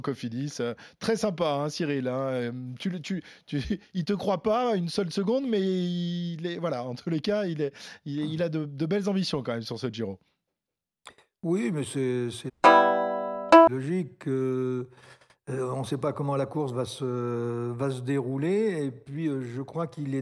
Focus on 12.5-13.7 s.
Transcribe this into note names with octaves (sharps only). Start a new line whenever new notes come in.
G3 B3 E4
E4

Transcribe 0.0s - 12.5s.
Cofidis. Euh, très sympa, hein, Cyril. Hein. Euh, tu, tu, tu, il te croit pas une seule seconde, mais il est, voilà, en tous les cas, il, est, il, a de, belles ambitions quand même sur ce Giro. Oui, mais c'est